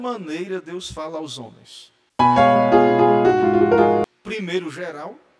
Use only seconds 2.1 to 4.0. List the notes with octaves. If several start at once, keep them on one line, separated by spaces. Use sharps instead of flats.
B2 G#5 B5
G#3 C#5 F5
G#3
B2 F4 G#4
B2
F4 G#4
G#3
G#2 F#4
G#2 F4
F4
F3 F#4
A#4
G#3 F4 G#4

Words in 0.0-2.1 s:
maneira Deus fala aos homens?